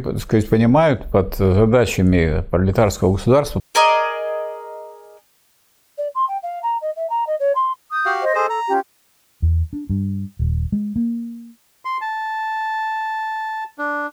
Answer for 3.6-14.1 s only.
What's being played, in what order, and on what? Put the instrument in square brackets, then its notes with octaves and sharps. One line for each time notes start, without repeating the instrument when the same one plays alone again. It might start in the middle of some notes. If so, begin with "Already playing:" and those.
[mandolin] G#4 A#4 D5 D#5
[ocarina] D5
C6
G5
F5
A#5
D#5
E5
A#5
D#5
C#5
C6
[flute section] D#6 G6
[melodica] F#4 G4 F5
[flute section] C5 D#5
[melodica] G#4 C5 D#5 [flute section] A4
[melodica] A#5
[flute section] C#4 F4 G4
[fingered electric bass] E2
D4
G2
D#1
G#3
A#3
[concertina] C6
A5
D4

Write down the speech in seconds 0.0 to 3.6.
так сказать, понимают под задачами пролетарского государства